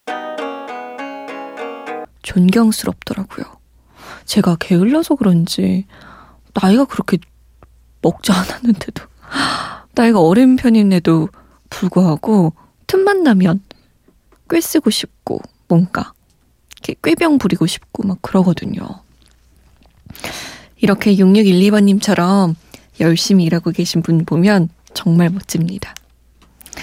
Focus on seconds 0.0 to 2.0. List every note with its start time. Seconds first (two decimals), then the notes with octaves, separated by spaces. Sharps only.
0.07 B2 G3 B3 D#4
0.38 B2 A#3 C#4 D#4
0.68 E3 G#3 B3
0.98 C#3 G#3 C#4
1.28 E3 G#3 C#4
1.57 B2 A#3 C#4
1.86 D#3 G#3 B3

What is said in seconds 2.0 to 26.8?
존경스럽더라고요. 제가 게을러서 그런지 나이가 그렇게 먹지 않았는데도 나이가 어린 편인데도 불구하고 틈만 나면 꽤 쓰고 싶고 뭔가 꾀병 부리고 싶고 막 그러거든요. 이렇게 6612번님처럼 열심히 일하고 계신 분 보면 정말 멋집니다.